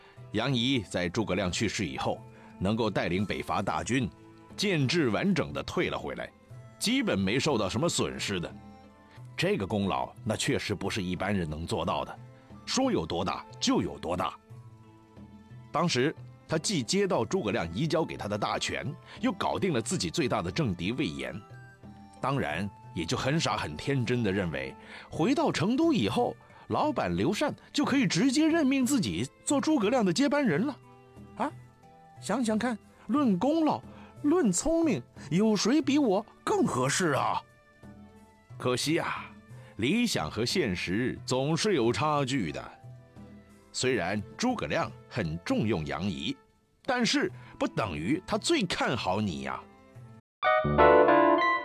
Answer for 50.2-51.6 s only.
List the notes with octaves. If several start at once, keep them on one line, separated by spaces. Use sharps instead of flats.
D#5 F#5 D6
D2
D4 F4 F#4 A4 B4 E5
D4 E4 F4
C6 B6